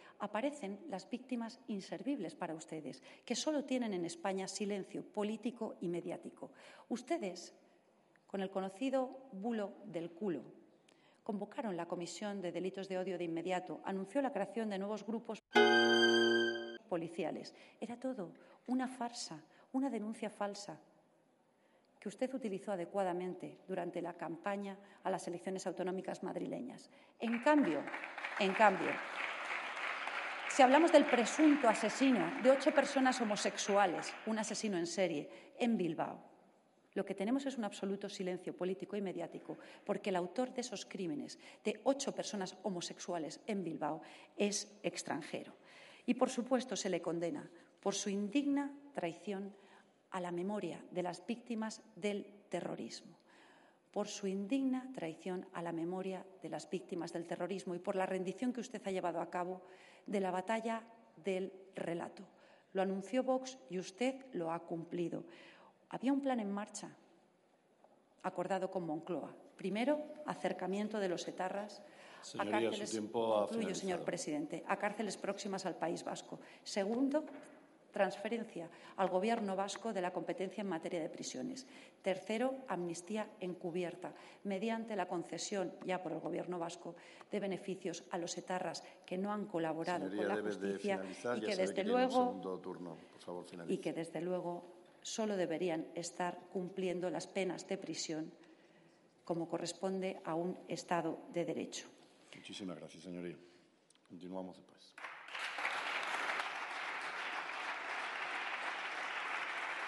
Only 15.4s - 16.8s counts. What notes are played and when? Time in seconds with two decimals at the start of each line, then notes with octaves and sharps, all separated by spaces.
15.55 A#2 G#4 F#5 G6